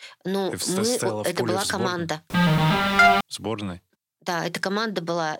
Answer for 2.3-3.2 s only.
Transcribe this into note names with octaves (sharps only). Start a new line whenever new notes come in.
F3
D#3
D#3
G3
F5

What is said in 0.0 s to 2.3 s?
Ну, мы, это была команда.